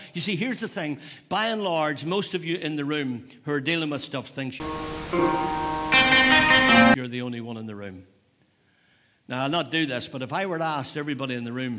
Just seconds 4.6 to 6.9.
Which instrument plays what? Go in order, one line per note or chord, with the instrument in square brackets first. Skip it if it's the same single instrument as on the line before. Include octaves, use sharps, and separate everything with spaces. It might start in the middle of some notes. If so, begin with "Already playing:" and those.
Already playing: [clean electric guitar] D#3
F3
D#3
[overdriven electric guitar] C4
C4
D#4
C4
[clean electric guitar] A#2 [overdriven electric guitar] C4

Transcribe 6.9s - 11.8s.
you're the only one in the room. Now, I'll not do this, but if I were to ask everybody in the room